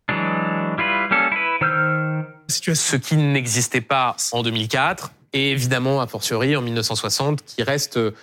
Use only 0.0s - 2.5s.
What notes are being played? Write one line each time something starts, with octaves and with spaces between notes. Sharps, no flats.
E3 F#3 G#3 D4
G3 E4 F4 B4
G3 A#3 C#4 A4
E4 B4
D#3 C5 E6 F6 G6